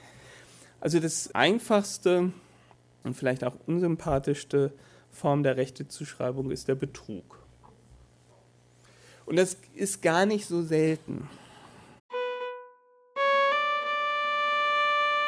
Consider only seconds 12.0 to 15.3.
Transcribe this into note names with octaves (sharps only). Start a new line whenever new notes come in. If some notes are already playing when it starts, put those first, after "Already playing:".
B4
C#5
D5
D5